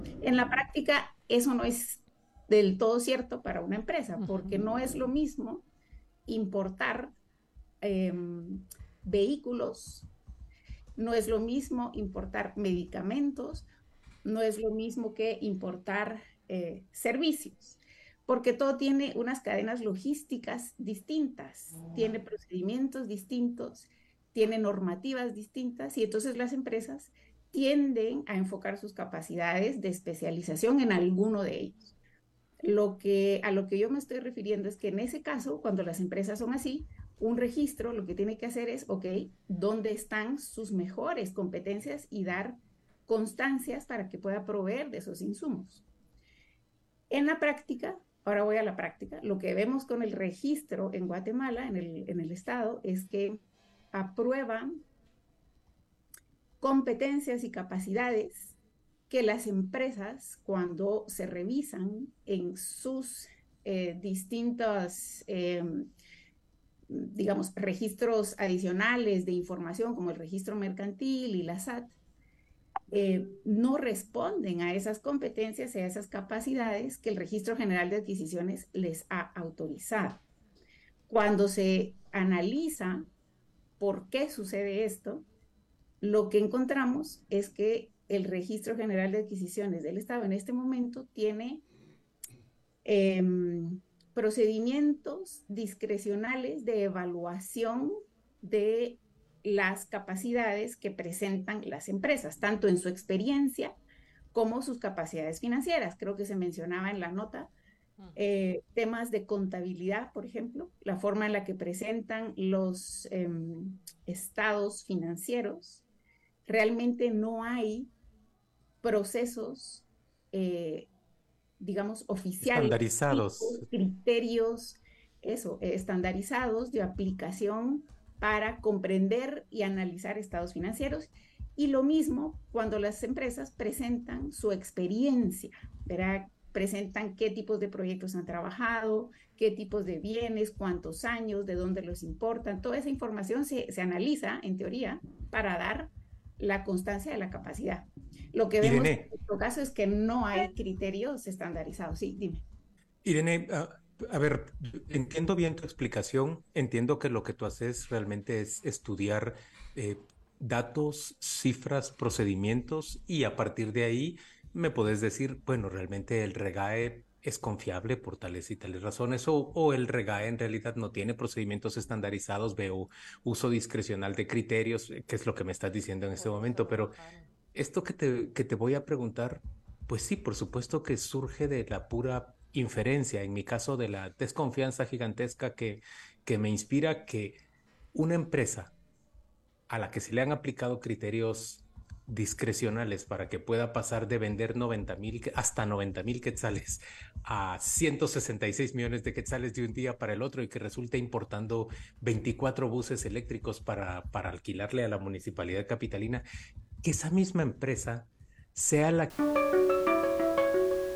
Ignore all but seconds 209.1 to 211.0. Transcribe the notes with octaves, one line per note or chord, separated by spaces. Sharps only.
D4
C#5 D6
F#4
C#5 E6
E4 D6
C#5
E4
C#5 C#6
F#4
C#5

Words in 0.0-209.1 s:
En la práctica, eso no es del todo cierto para una empresa, porque no es lo mismo importar em, vehículos, no es lo mismo importar medicamentos, no es lo mismo que importar eh, servicios porque todo tiene unas cadenas logísticas distintas, tiene procedimientos distintos, tiene normativas distintas y entonces las empresas tienden a enfocar sus capacidades de especialización en alguno de ellos. Lo que, a lo que yo me estoy refiriendo es que en ese caso, cuando las empresas son así, un registro lo que tiene que hacer es, ok, ¿dónde están sus mejores competencias y dar constancias para que pueda proveer de esos insumos? En la práctica, Ahora voy a la práctica. Lo que vemos con el registro en Guatemala, en el, en el Estado, es que aprueban competencias y capacidades que las empresas, cuando se revisan en sus eh, distintos, em, digamos, registros adicionales de información, como el registro mercantil y la SAT, eh, no responden a esas competencias y a esas capacidades que el Registro General de Adquisiciones les ha autorizado. Cuando se analiza por qué sucede esto, lo que encontramos es que el Registro General de Adquisiciones del Estado en este momento tiene em, procedimientos discrecionales de evaluación de las capacidades que presentan las empresas, tanto en su experiencia como sus capacidades financieras. Creo que se mencionaba en la nota eh, temas de contabilidad, por ejemplo, la forma en la que presentan los em, estados financieros. Realmente no hay procesos, eh, digamos, oficiales. Estandarizados. Criterios, eso, estandarizados de aplicación para comprender y analizar estados financieros. Y lo mismo cuando las empresas presentan su experiencia, presentan qué tipos de proyectos han trabajado, qué tipos de bienes, cuántos años, de dónde los importan. Toda esa información se, se analiza, en teoría, para dar la constancia de la capacidad. Lo que vemos en nuestro caso es que no hay criterios estandarizados. Sí, dime. Irene, ah, a ver, entiendo bien tu explicación, entiendo que lo que tú haces realmente es estudiar eh, datos, cifras, procedimientos y a partir de ahí me puedes decir, bueno, realmente el REGAE es confiable por tales y tales razones o, o, el REGAE en realidad no tiene procedimientos estandarizados, veo uso discrecional de criterios, que es lo que me estás diciendo en este momento, pero esto que te, que te voy a preguntar, pues sí, por supuesto que surge de la pura inferencia, en mi caso de la desconfianza gigantesca que, que me inspira que una empresa a la que se le han aplicado criterios discrecionales para que pueda pasar de vender 90 mil hasta 90 mil quetzales a 166 millones de quetzales de un día para el otro y que resulte importando 24 buses eléctricos para, para alquilarle a la municipalidad capitalina, que esa misma empresa sea la